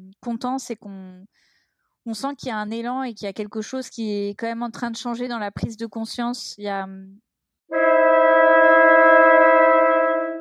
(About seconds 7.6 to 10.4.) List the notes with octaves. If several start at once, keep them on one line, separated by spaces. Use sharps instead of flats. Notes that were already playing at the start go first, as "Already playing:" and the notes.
D#4 E4 C5 E5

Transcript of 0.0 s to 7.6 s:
contents, c'est qu'on on sent qu'il y a un élan et qu'il y a quelque chose qui est quand même en train de changer dans la prise de conscience. Il y a hum,